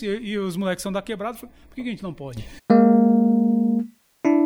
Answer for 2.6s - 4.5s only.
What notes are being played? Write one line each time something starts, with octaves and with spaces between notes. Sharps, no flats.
G#3 A#3
D4 E4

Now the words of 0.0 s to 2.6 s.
E, e os moleques são da quebrada, por que, que a gente não pode?